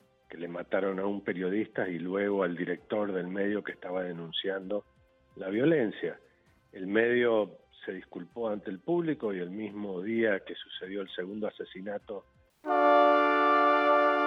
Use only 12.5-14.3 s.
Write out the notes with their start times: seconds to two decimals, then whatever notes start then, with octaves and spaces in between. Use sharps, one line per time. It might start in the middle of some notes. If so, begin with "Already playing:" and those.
12.66 D4 F#4 A4 D5 F5